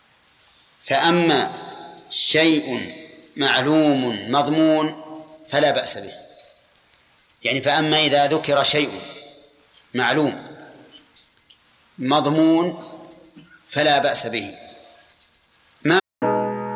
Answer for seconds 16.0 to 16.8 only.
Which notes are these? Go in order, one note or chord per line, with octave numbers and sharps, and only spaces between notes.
B2 G#3 B3 D#4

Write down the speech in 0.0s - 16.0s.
فأما شيء معلوم مضمون فلا بأس به. يعني فأما إذا ذكر شيء معلوم مضمون فلا بأس به. ما